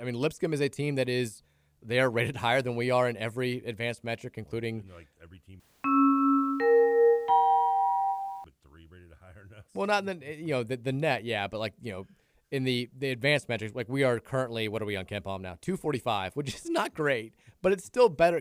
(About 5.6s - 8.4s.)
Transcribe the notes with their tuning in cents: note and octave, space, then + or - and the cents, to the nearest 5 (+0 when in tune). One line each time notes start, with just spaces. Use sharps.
C#4 -10 E6 +0
A#4 +0 G#5 -45
G5 +0 A#5 +45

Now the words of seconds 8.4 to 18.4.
but three rated higher than us. well, not in the eh, you know the, the net, yeah, but like you know in the the advanced metrics, like we are currently what are we on KenPom now? Two forty five, which is not great, but it's still better.